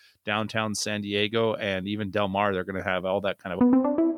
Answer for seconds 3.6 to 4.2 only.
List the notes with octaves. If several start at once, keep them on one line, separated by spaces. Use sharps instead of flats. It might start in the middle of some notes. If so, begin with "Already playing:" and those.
B3
C4
D4
E4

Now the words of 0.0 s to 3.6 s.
downtown san diego and even del mar they're going to have all that kind of